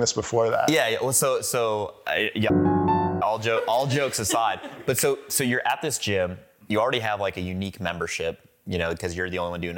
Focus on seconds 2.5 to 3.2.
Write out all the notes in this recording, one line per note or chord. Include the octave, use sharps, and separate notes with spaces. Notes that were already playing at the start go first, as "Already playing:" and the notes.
Already playing: G1 F2 D3 F#3
G#5
A5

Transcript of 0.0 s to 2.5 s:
this before that. Yeah, yeah. Well, so so uh, yeah.